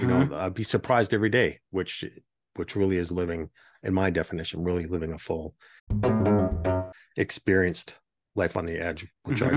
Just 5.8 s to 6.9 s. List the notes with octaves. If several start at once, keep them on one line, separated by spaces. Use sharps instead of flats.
G#2
B2
A2
F#2
G#2
F#2
E2
F#2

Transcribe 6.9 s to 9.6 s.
experienced life on the edge which mm-hmm.